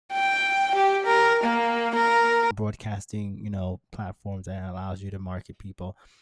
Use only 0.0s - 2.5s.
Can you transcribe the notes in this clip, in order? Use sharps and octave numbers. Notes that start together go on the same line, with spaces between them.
G5
G4
A#4
A#3
A#4